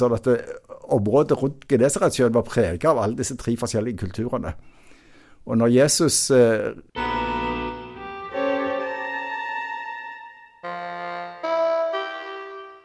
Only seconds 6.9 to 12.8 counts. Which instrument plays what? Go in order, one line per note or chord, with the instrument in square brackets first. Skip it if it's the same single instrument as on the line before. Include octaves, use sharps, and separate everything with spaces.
[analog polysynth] A#1 B3 E7 [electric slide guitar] F#4 A4 [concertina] B4 [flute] A#5
[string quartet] G4
C#4 G4 A4 C5 C#5
A5 A#5
[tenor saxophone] F3
E4
G4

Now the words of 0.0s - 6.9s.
sånn at det, området rundt Genesaretsjøen var preget av alle disse tre forskjellige kulturene. Og når Jesus eh,